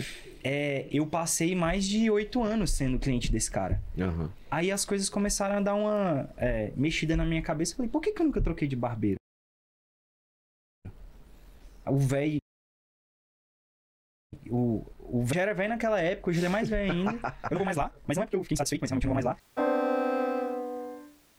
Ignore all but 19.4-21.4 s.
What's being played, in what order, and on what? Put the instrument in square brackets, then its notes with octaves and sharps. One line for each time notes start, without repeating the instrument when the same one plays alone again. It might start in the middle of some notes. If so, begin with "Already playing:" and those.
[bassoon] B3 [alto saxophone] C4 [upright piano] D4 C5